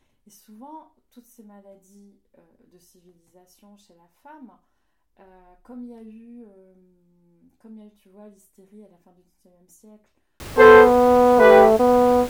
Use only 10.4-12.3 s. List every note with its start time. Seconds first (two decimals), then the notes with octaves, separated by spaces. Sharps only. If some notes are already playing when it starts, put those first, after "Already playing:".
10.58 B3 A4 C5
11.39 A3 G4 B4
11.79 B3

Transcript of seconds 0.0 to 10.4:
Et souvent, toutes ces maladies euh, de civilisation chez la femme, euh, comme il y a eu, euh, comme il y a eu, tu vois, l'hystérie à la fin du XIXe siècle,